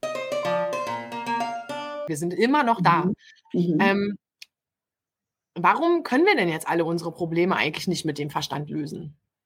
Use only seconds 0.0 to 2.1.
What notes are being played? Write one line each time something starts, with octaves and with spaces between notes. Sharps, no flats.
D#5
C5
D5
F3
C5
A#2
A#3
A#3
F5
D4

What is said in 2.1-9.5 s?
Wir sind immer noch da. Mhm. mhm. Ähm, warum können wir denn jetzt alle unsere Probleme eigentlich nicht mit dem Verstand lösen?